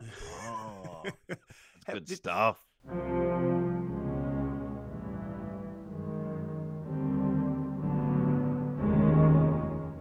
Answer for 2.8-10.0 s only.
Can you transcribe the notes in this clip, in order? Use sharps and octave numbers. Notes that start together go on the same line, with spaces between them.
C2 C3 F3
C#2 B2 G#3 C#4
A1 G2 E3
F#2 D#3 G#3
D#2 D3 G3 C4
A1 G2 D3 F#3 B3
F1 D#2 D#3 G#3 C#4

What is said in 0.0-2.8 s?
Oh, good Did- stuff.